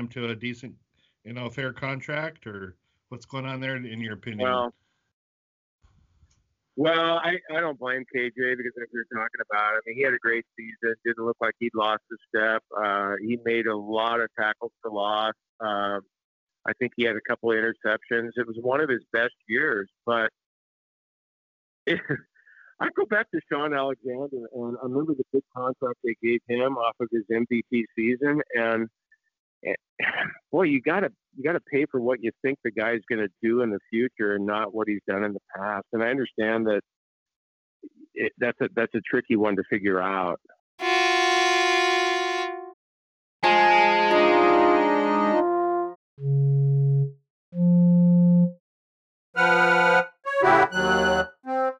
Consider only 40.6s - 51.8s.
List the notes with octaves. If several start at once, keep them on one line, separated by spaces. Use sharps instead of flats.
F4 F#4
F3 G#3 G#5
D4 D#4 F4 D#5 A#5
F4
C#3
F3
F3 B4 F#5 F6
C#5
A2 C#3 E4 F#4 G4
D#2 F#3 F#6
C4